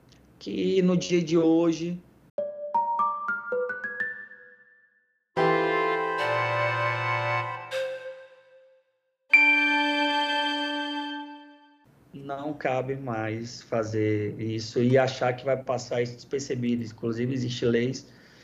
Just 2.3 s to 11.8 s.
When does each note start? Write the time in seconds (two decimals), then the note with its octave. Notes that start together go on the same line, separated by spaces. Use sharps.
2.38 D5
2.74 A#5
2.99 D6
3.28 F6
3.52 B4
3.69 F#6
3.84 G#6
4.00 A6
5.37 E3 F4 G4 A4 C5 F5 G5 B5
6.19 A#2 D5 F#5 A5
7.72 C5
9.34 D4 A5 G6 D7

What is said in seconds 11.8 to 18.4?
não cabe mais fazer isso e achar que vai passar isso despercebido. Inclusive, existem leis